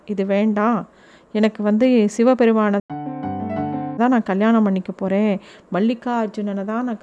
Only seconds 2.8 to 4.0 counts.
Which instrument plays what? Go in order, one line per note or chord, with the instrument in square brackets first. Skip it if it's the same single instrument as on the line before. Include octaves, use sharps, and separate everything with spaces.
[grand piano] D3 F#5
C4
G2 F#5
A3
E5
D3 F#5
C4 F#5